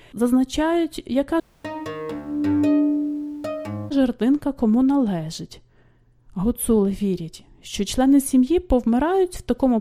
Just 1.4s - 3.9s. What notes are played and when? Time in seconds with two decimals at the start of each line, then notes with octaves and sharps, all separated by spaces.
1.65 D#4
1.86 D#3
2.09 D2
2.44 G2
2.63 D#5
3.44 D#5
3.65 G#2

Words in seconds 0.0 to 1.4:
зазначають, яка